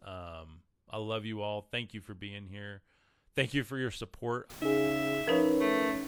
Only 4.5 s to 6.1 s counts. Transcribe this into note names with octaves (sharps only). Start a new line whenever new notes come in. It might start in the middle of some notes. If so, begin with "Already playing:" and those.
C#3 D#4 G#4 E5
F3 C#4 D#4 A#4 B4 C#5
A3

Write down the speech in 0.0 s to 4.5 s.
Um, I love you all. Thank you for being here. Thank you for your support.